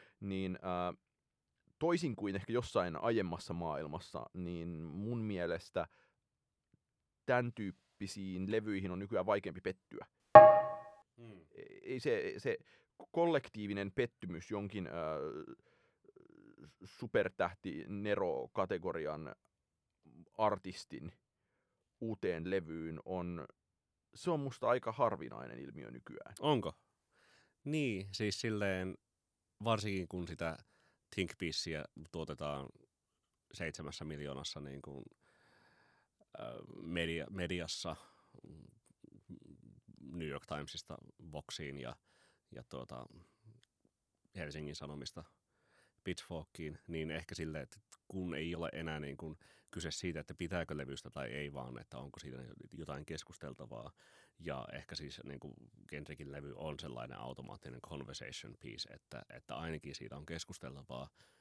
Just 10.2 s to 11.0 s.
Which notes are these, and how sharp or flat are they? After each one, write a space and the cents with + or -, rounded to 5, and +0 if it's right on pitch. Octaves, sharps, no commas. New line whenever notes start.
D#5 +0 G#5 -25 C#6 -20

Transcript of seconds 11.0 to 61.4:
Hmm. Ei se, se kollektiivinen pettymys jonkin ää, supertähti Nero-kategorian artistin uuteen levyyn on, se on musta aika harvinainen ilmiö nykyään. Onko? Niin, siis silleen, varsinkin kun sitä Think Piecea tuotetaan seitsemässä miljoonassa niin kuin, media, mediassa New York Timesista Voxiin ja, ja tuota, Helsingin Sanomista– Pitchforkiin, niin ehkä silleen, että kun ei ole enää niin kuin kyse siitä, että pitääkö levystä tai ei, vaan että onko siinä jotain keskusteltavaa. Ja ehkä siis niin kuin Kendrickin levy on sellainen automaattinen conversation piece, että, että ainakin siitä on keskusteltavaa,